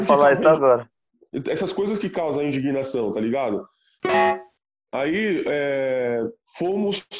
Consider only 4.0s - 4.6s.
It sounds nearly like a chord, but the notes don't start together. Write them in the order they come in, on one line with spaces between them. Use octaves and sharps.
F#4 E5 G#5